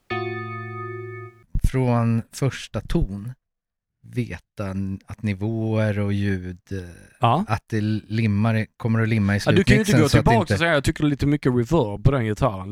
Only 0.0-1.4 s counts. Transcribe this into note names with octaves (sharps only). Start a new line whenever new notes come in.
A2 F4 F#4 D#6 A6 C#7